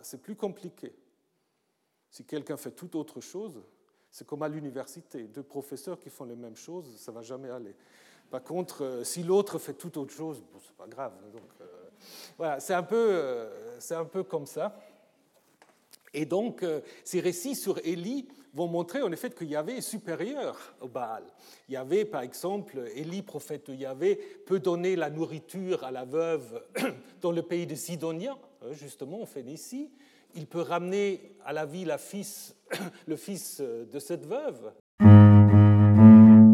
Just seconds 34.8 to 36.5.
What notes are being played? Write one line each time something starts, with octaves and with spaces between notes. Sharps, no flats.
G#2
G#2
A2